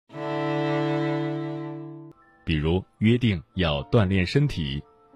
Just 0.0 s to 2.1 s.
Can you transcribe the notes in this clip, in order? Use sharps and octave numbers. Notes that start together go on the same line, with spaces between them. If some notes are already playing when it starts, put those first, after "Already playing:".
D3 E4